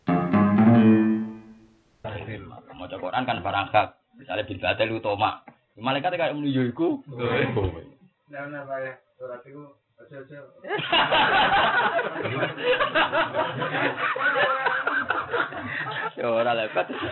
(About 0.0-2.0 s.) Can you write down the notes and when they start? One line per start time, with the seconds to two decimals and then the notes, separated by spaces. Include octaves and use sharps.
0.08 F2
0.33 G#2
0.58 A2
0.66 A#2
0.75 A2